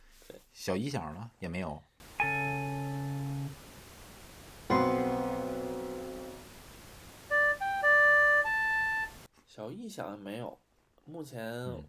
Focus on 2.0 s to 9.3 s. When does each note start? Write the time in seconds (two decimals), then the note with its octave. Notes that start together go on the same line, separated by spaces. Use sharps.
2.20 C#3 A4 G#5
4.70 B1 F2 B3 B4 C6
7.31 D5
7.61 G5
7.83 D5
8.45 A5